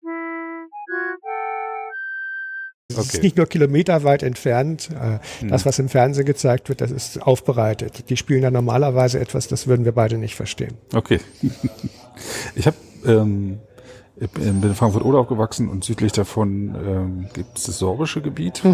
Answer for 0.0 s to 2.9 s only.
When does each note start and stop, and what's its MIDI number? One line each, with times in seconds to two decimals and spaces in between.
0.04 0.63 64
0.73 0.85 80
0.89 1.11 65
0.89 1.11 66
0.89 1.11 90
0.89 1.11 92
1.24 1.89 69
1.24 1.89 78
1.24 1.89 79
1.91 2.67 91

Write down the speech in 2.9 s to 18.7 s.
Also okay. es ist nicht nur kilometerweit entfernt. Äh, mhm. Das, was im Fernsehen gezeigt wird, das ist aufbereitet. Die spielen da normalerweise etwas, das würden wir beide nicht verstehen. Okay. Ich habe ähm, ich bin in Frankfurt-Oder aufgewachsen und südlich davon ähm, gibt es das sorbische Gebiet, mhm.